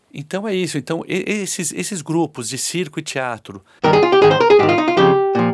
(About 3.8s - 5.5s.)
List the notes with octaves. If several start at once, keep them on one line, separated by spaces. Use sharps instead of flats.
G2 D#3 A#4
G#4
F4
G4
G#2 D#3 G#4
C5
A#4
G#4
G#2 D#3 G4
F4
D#4
F4
F2 C#3 F3 G4
A#2 F3